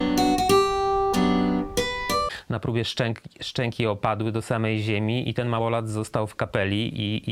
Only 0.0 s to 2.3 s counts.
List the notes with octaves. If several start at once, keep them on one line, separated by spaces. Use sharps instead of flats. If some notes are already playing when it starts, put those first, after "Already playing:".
Already playing: G2 F#3 B3 D4
F#4
F#4
G4
F#2 F#3 B3 D4
B4
D5